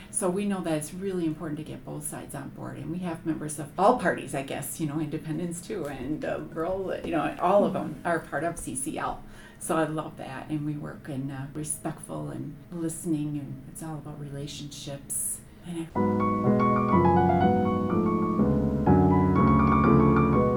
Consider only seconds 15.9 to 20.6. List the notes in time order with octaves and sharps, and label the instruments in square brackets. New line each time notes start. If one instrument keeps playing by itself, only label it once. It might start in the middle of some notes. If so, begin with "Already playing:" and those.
[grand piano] G#2 F#3 B3 B5
C#6
B2 G#3 B3
C#6
D6
C#6
F#2 C#3 F3 B3 B5
G#5
F#5
F5
G#2 F#3 B3 F#5
C#6
G#2 F3 A3 D6
C#6
C#6
D2 C#3 G#3 B3
F#2 D3 F#3 G#5
B5
D2 C#3 F#3 A3 C#6
C#6
D6
C#6
D6
D2 C#3 F3 A3 D6
C#6
D6
B2 G#3 B3 C#6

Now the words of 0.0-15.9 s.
So we know that it's really important to get both sides on board. And we have members of all parties, I guess, you know, independents too, and uh, rural, you know, all of them are part of CCL. So I love that. And we work in uh, respectful and listening, and it's all about relationships and I